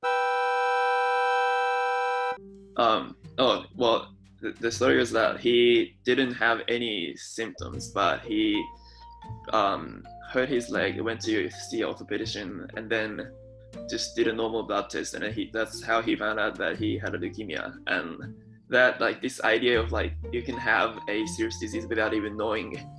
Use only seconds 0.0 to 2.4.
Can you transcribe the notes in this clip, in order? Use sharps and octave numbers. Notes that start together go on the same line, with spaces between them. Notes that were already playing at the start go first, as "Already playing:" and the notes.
B4 G5 E6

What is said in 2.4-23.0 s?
um, oh well the, the story was that he didn't have any symptoms but he um, hurt his leg went to see orthopedician and then just did a normal blood test and he that's how he found out that he had a leukemia. And that like this idea of like you can have a serious disease without even knowing